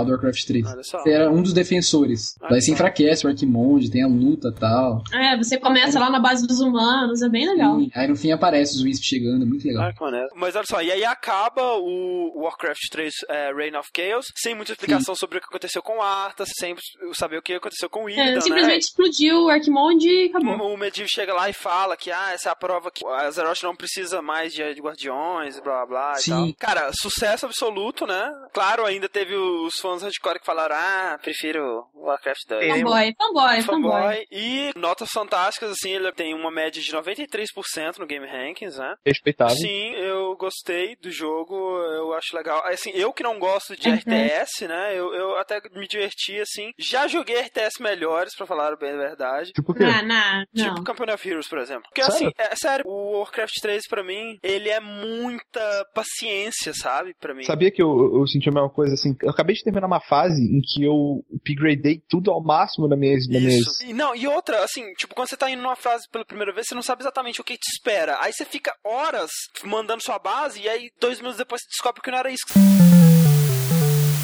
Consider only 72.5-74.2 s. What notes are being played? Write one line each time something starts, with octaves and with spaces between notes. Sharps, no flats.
G3
F3
F3
E3
D3
C3
E3
D3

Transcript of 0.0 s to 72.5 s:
do Warcraft 3. Olha só. Você era um dos defensores. Ah, Daí você enfraquece o Arquimonde, tem a luta e tal. É, você começa lá na base dos humanos, é bem legal. Sim. Aí no fim aparece os Wisp chegando, é muito legal. Ah. Mas olha só, e aí acaba o Warcraft 3 é, Reign of Chaos, sem muita explicação sobre o que aconteceu com Arthas, sem saber o que aconteceu com Illidan, É, né? simplesmente explodiu o Arquimonde e acabou. O o Medivh chega lá e fala que ah, essa é a prova que a Azeroth não precisa mais de, de guardiões, blá blá blá e Sim. tal. Cara, sucesso absoluto, né? Claro, ainda teve os fãs hardcore que falaram, ah, prefiro Warcraft 2. Tem- Fanboy, fanboy, fanboy. Fanboy. E notas fantásticas, assim, ele tem uma média de 93% no Game Rankings, né? Respeitável. Sim, eu gostei do jogo, eu acho legal. Assim, eu que não gosto de Uhum. RTS, né? Eu, eu até me diverti, assim. Já joguei RTS melhores, pra falar bem a verdade. Tipo o quê? Não, não, não. Tipo Company of Heroes, por exemplo. Porque Sério? assim, é sério, o Warcraft 3 pra mim, ele é muita paciência, sabe? Pra mim. Sabia que eu, eu senti a mesma coisa assim? Eu acabei de terminar uma fase em que eu upgradei tudo ao máximo na minha. Na minha... Isso. E, não, e outra, assim, tipo, quando você tá indo numa frase pela primeira vez, você não sabe exatamente o que te espera. Aí você fica horas mandando sua base, e aí dois minutos depois você descobre que não era isso que